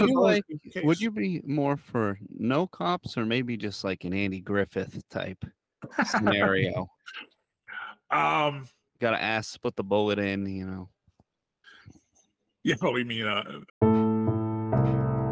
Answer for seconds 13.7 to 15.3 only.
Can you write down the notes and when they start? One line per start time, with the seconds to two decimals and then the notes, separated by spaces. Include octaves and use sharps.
13.81 A2 A3 A4
14.27 A2
14.72 C2